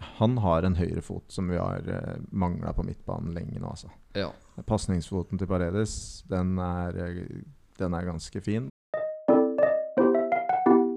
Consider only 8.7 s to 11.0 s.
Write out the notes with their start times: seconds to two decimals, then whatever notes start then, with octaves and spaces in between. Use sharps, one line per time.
8.94 D#5
9.28 C4 E4 A4 D5
9.58 D5
9.63 D#5
9.97 B3 E4 G4 C5
10.15 E5
10.32 F5
10.49 F#5
10.66 B3 E4 G4 F#5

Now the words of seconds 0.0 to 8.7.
han har en høyrefot som vi har uh, mangla på midtbanen lenge nå, altså. ja. Pasningsfoten til Paredes den er, eh, den er ganske fin.